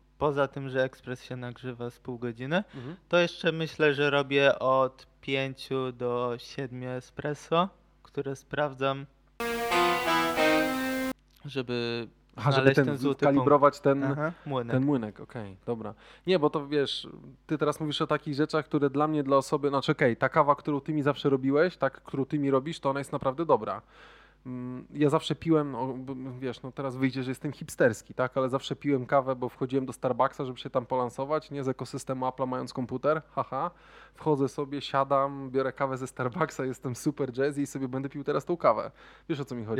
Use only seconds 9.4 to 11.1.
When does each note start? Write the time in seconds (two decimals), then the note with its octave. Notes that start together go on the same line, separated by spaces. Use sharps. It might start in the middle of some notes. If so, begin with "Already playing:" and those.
Already playing: A#3
9.71 F3 B3 F4
10.05 E3 E4
10.37 D#3 C4 D#4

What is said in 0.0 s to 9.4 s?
poza tym, że ekspres się nagrzewa z pół godziny, Mhm. to jeszcze myślę, że robię od 5 do 7 espresso, które sprawdzam,